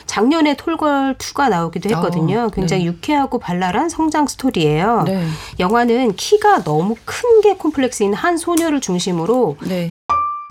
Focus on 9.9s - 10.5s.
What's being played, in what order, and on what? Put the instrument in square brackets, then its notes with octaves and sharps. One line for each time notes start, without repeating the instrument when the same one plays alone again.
[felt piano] D6